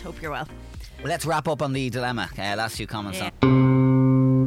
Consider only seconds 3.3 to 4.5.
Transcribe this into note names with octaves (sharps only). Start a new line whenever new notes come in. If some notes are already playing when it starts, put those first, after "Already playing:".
C3